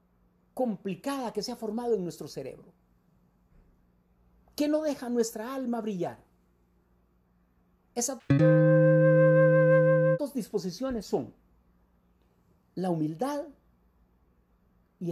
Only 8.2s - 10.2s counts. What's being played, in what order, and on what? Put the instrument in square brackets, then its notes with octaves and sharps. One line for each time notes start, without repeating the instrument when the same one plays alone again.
[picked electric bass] C#3
[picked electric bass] D#3 [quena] C5